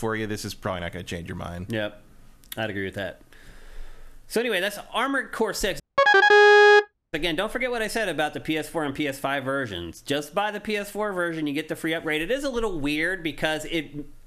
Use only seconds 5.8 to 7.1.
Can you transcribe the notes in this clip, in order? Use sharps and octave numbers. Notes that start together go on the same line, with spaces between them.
C#5
G#5
G4
G#5
G#4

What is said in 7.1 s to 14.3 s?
Again, don't forget what I said about the PS4 and PS5 versions. Just buy the PS4 version, you get the free upgrade. It is a little weird because it